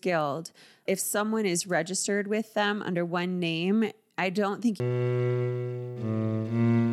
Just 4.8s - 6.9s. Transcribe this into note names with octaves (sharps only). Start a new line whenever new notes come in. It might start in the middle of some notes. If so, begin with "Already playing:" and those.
Already playing: B2
A2
A#2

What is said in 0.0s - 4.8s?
Guild, if someone is registered with them under one name, I don't think